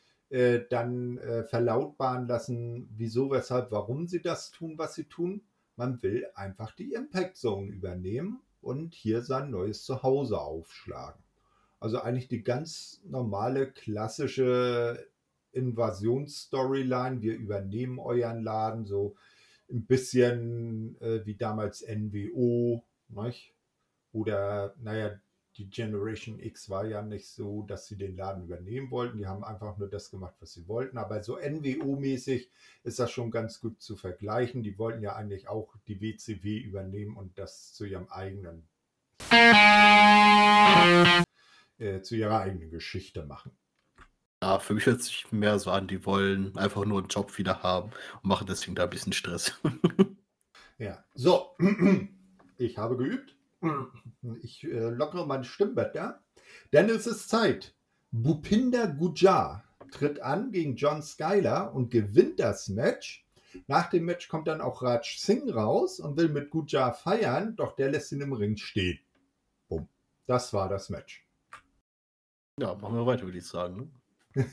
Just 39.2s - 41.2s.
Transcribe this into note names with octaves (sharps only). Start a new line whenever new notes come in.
A#3
G#3
G3
F3
F3